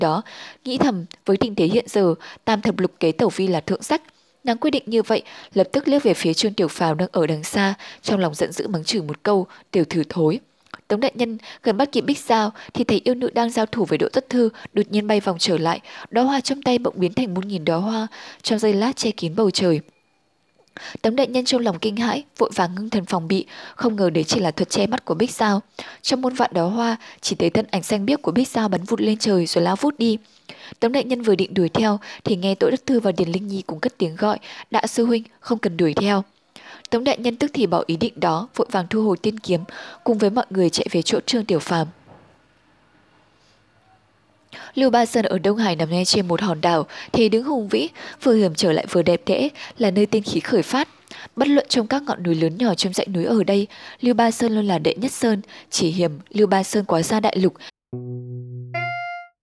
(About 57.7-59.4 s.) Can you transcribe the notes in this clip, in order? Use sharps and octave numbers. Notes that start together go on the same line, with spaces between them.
B2
F5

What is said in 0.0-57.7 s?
đó, nghĩ thầm với tình thế hiện giờ, tam thập lục kế tẩu vi là thượng sách. Nàng quyết định như vậy, lập tức liếc về phía Trương Tiểu Phào đang ở đằng xa, trong lòng giận dữ mắng chửi một câu, tiểu thử thối. Tống đại nhân gần bắt kịp Bích Giao thì thấy yêu nữ đang giao thủ với Đỗ Tất Thư đột nhiên bay vòng trở lại, đóa hoa trong tay bỗng biến thành một nghìn đóa hoa, trong giây lát che kín bầu trời. Tống đại nhân trong lòng kinh hãi, vội vàng ngưng thần phòng bị, không ngờ đấy chỉ là thuật che mắt của Bích Sao. Trong muôn vạn đó hoa, chỉ thấy thân ảnh xanh biếc của Bích Sao bắn vụt lên trời rồi lao vút đi. Tống đại nhân vừa định đuổi theo thì nghe Tổ Đức Thư và Điền Linh Nhi cũng cất tiếng gọi, đã sư huynh, không cần đuổi theo." Tống đại nhân tức thì bỏ ý định đó, vội vàng thu hồi tiên kiếm, cùng với mọi người chạy về chỗ Trương Tiểu Phàm. Lưu Ba Sơn ở Đông Hải nằm ngay trên một hòn đảo, thì đứng hùng vĩ, vừa hiểm trở lại vừa đẹp đẽ, là nơi tiên khí khởi phát. Bất luận trong các ngọn núi lớn nhỏ trong dãy núi ở đây, Lưu Ba Sơn luôn là đệ nhất sơn. Chỉ hiểm, Lưu Ba Sơn quá xa đại lục,